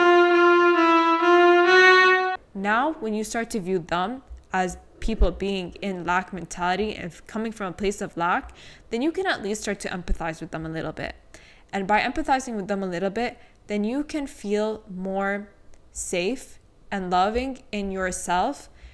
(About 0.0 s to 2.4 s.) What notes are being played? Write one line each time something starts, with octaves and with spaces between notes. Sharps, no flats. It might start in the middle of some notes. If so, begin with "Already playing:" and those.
Already playing: F4
F4
E4
F4
F#4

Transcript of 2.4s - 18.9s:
now when you start to view them as people being in lack mentality and coming from a place of lack, then you can at least start to empathize with them a little bit. And by empathizing with them a little bit, then you can feel more safe and loving in yourself